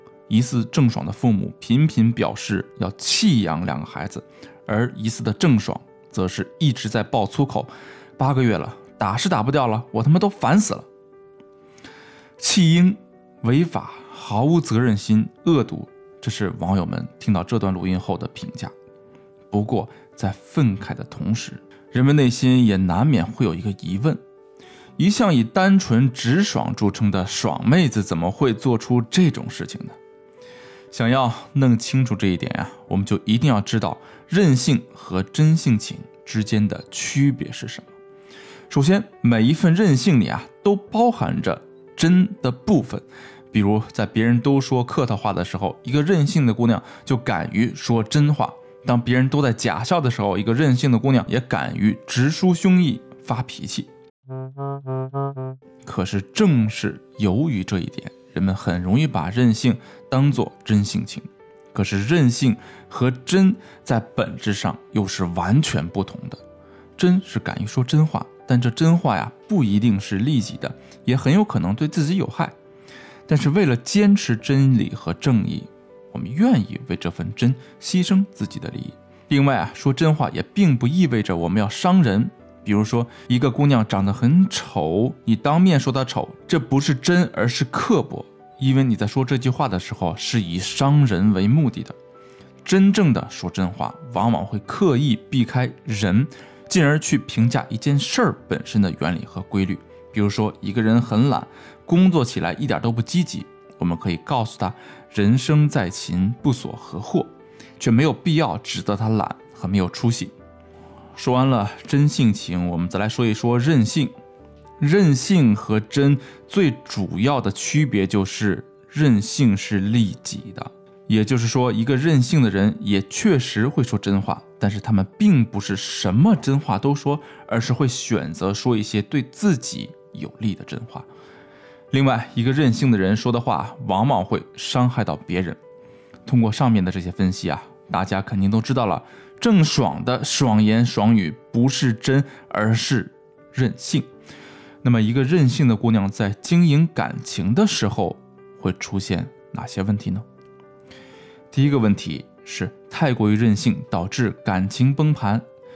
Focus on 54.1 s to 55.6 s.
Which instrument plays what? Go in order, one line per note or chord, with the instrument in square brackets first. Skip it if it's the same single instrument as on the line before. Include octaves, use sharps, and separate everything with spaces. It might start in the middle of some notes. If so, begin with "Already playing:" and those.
[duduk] C3
C#3
C3
C#3
C3